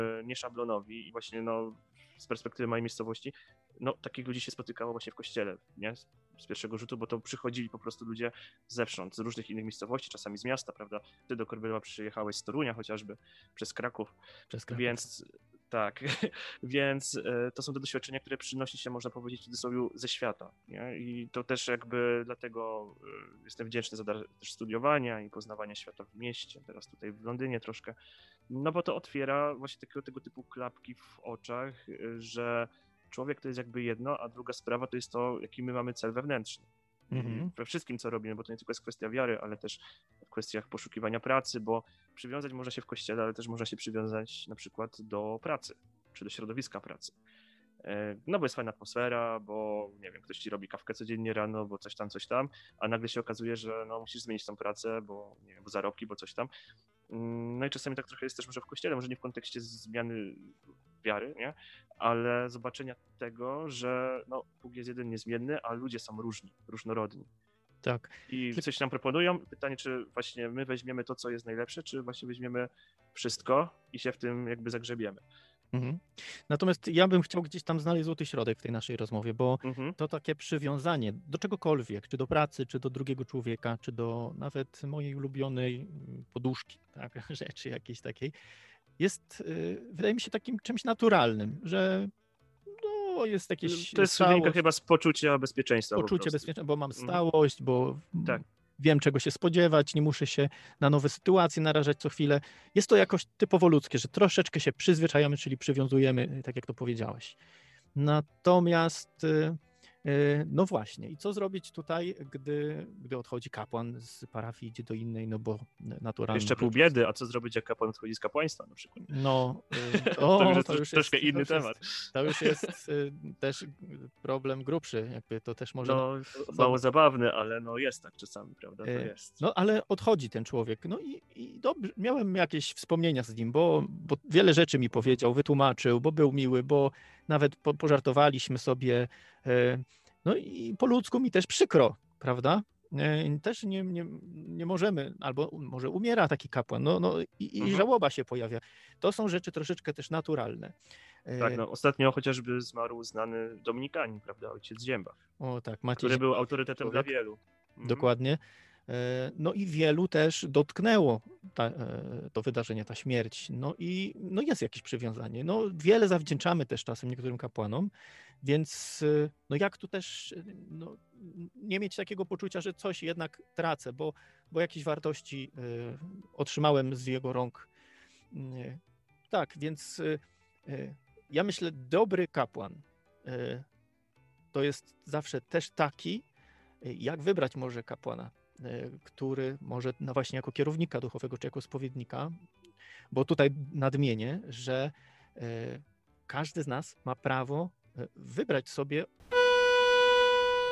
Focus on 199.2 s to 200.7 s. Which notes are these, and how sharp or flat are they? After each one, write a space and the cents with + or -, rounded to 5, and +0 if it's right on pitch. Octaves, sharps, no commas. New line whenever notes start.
B4 -5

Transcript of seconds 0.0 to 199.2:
y, nieszablonowi i właśnie no, z perspektywy mojej miejscowości, no takich ludzi się spotykało właśnie w kościele, nie? Z- Z pierwszego rzutu, bo to przychodzili po prostu ludzie zewsząd, z różnych innych miejscowości, czasami z miasta, prawda? Ty do Korbielowa przyjechałeś z Torunia chociażby, przez Kraków, Przez Kraków. więc tak, więc e, to są te doświadczenia, które przynosi się, można powiedzieć, w cudzysłowie ze świata. Nie? I to też jakby dlatego e, jestem wdzięczny za też studiowania i poznawania świata w mieście, teraz tutaj w Londynie troszkę, no bo to otwiera właśnie takiego tego typu klapki w oczach, e, że człowiek to jest jakby jedno, a druga sprawa to jest to, jaki my mamy cel wewnętrzny. Mhm. I we wszystkim, co robimy, bo to nie tylko jest kwestia wiary, ale też w kwestiach poszukiwania pracy, bo przywiązać można się w kościele, ale też można się przywiązać na przykład do pracy, czy do środowiska pracy. E, No bo jest fajna atmosfera, bo nie wiem, ktoś ci robi kawkę codziennie rano, bo coś tam, coś tam, a nagle się okazuje, że no, musisz zmienić tą pracę, bo nie wiem, bo zarobki, bo coś tam. Mm, No i czasami tak trochę jest też może w kościele, może nie w kontekście zmiany wiary, nie? ale zobaczenia tego, że no, Bóg jest jeden niezmienny, a ludzie są różni, różnorodni. Tak. I coś nam proponują. Pytanie, czy właśnie my weźmiemy to, co jest najlepsze, czy właśnie weźmiemy wszystko i się w tym jakby zagrzebiemy. Mhm. Natomiast ja bym chciał gdzieś tam znaleźć złoty środek w tej naszej rozmowie, bo Mhm. to takie przywiązanie do czegokolwiek, czy do pracy, czy do drugiego człowieka, czy do nawet mojej ulubionej mm, poduszki, tak, rzeczy jakiejś takiej, jest, y, wydaje mi się, takim czymś naturalnym, że no, jest jakieś To jest stałość, chyba z poczucia bezpieczeństwa. po poczucie prostu. bezpieczeństwa, bo mam Mhm. stałość, bo Tak. Wiem, czego się spodziewać, nie muszę się na nowe sytuacje narażać co chwilę. Jest to jakoś typowo ludzkie, że troszeczkę się przyzwyczajamy, czyli przywiązujemy, tak jak to powiedziałeś. Natomiast y, No właśnie, i co zrobić tutaj, gdy, gdy odchodzi kapłan z parafii, idzie do innej, no bo naturalnie. Jeszcze pół biedy, a co zrobić, jak kapłan odchodzi z kapłaństwa na przykład? No, y, o, to już jest to już troszkę jest, inny to temat. Jest, to już jest y, też problem grubszy, jakby to też może. No, mało zabawny, ale no jest tak czasami, prawda? To E, jest. No, ale odchodzi ten człowiek. No i, i dobrze, miałem jakieś wspomnienia z nim, bo, bo wiele rzeczy mi powiedział, wytłumaczył, bo był miły, bo nawet po, pożartowaliśmy sobie. E, No i po ludzku mi też przykro, prawda? E, Też nie, nie, nie możemy, albo może umiera taki kapłan, no, no i, i Mhm. żałoba się pojawia. To są rzeczy troszeczkę też naturalne. E, Tak, no, ostatnio chociażby zmarł znany Dominikanin, prawda, ojciec Zięba, O tak, Maciej który był autorytetem dla człowiek. wielu. Mhm. Dokładnie. E, No i wielu też dotknęło ta, e, to wydarzenie, ta śmierć. No i no jest jakieś przywiązanie. No wiele zawdzięczamy też czasem niektórym kapłanom, więc e, no jak tu też no, nie mieć takiego poczucia, że coś jednak tracę, bo, bo jakieś wartości otrzymałem z jego rąk. Tak, więc ja myślę, dobry kapłan to jest zawsze też taki, jak wybrać może kapłana, który może no właśnie jako kierownika duchowego czy jako spowiednika, bo tutaj nadmienię, że e, każdy z nas ma prawo e, wybrać sobie